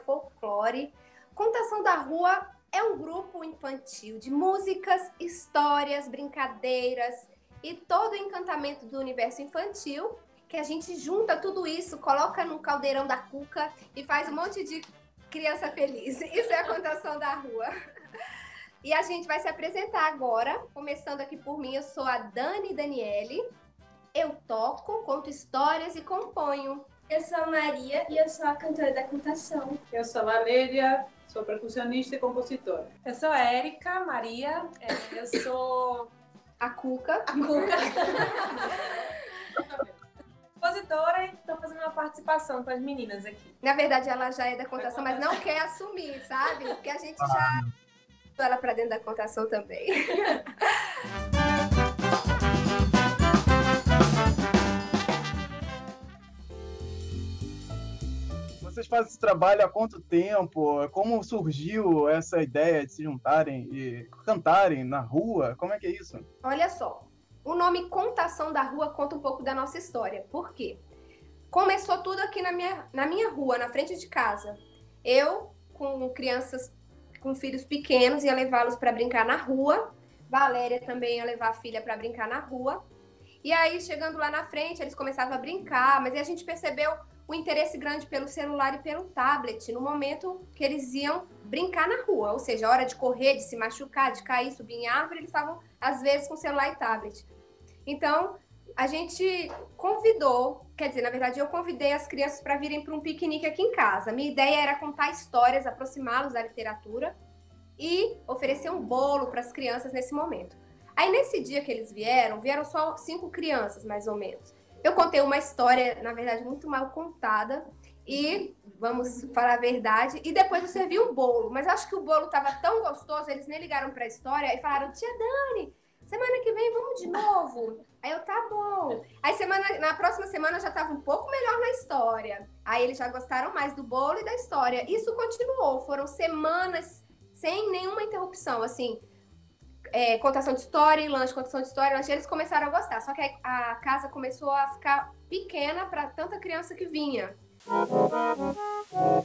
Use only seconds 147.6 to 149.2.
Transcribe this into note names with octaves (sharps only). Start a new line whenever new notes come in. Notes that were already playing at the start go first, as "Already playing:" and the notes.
F3 G#3 A#4 B4
D3 F3 G3 G#3 B3 C4
A#3 D#4 A#4 B4 D#5
D#2 G3 C#4
G#4
G#2 C#3 E3 F#4